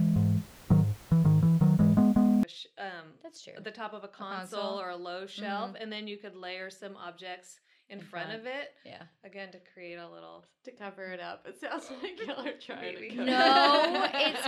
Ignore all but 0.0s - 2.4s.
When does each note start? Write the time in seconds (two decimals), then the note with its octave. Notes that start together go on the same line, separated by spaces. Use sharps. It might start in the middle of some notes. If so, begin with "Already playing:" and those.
Already playing: E3 G#3
0.16 G#2
0.70 G#2 D#3 F#3
1.12 E3
1.25 G#2 D#3
1.43 E3
1.61 D#3 F#3
1.79 G#2 E3 G#3
1.97 G#3 B3
2.16 G#3 B3